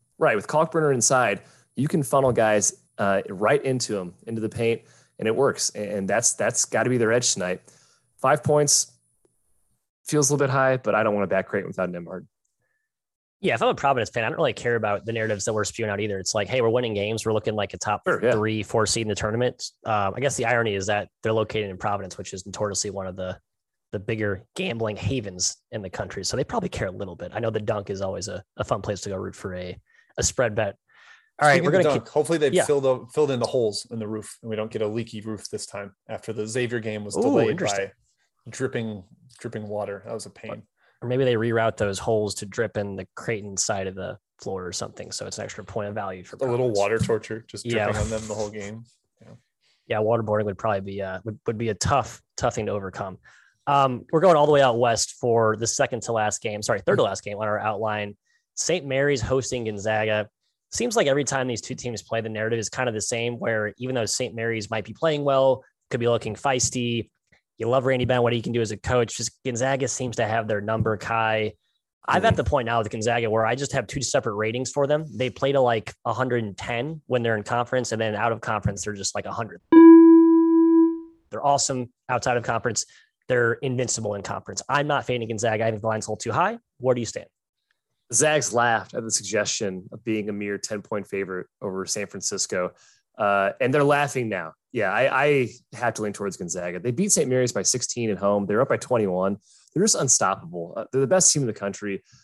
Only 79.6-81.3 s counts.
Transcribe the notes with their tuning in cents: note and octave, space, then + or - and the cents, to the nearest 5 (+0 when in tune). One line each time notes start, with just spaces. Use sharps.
E4 +0